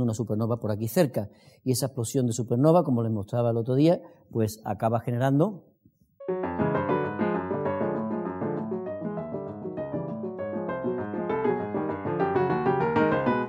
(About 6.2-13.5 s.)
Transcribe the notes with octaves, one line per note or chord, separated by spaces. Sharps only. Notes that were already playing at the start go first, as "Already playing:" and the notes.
Already playing: C#5
F#3
F2
C#3 E3 G#3
G2 C5
D3 F#3 B4
G#2
F3 G#3
F#2
D3 G3
G2 C#5
D3 F3 G#3
A2
F3 G#3
F#2
D3 F3 G#3
A2
F#3
G2 D#5
E3 G#3
D#2 E5
D3 G3
G#2
D#3 F#3
C#2 D#5
C#3 E3 G3 D5
A2
F#3
G#2 C#5
F3 G#3
C2 C5
B2 F#3
G#2
F3 G#3
C2 A4
B2 F#3 G#4
G#2
D#3 G3
G2
D3 F3
F#2 G4
C#3 F#3 F#4
D#2 F#4
C#3 F#3 G4
D#2 A#4
D#3 G#3 A#4
C#2 C5
B2 G#3 B4